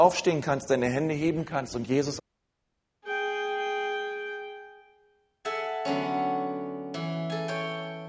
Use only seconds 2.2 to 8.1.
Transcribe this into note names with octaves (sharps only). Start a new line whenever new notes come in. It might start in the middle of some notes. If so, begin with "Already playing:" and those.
G#4 G5
A4 E5 F#5 G#5
D3 F#3 B3 C#4
E3
A4 G#5
C#5 G5